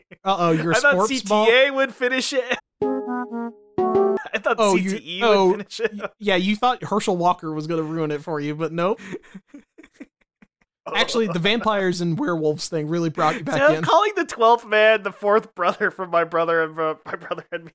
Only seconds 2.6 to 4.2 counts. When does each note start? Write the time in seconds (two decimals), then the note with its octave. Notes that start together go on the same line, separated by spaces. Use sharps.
2.82 C4 G#4
3.06 B3
3.30 A#3
3.78 A3 F#4
3.95 G4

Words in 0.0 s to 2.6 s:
Uh oh, you're a I thought sports ball. CTA would finish it.